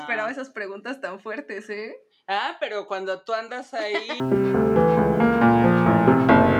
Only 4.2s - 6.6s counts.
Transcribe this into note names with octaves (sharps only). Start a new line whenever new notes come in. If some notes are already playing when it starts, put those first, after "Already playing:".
Already playing: C3
G3
D2
E3
C#2
A#3
A#2
F3
A1
C3
F#1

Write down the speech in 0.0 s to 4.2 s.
esperaba esas preguntas tan fuertes, ¿eh? Ah, pero cuando tú andas ahí,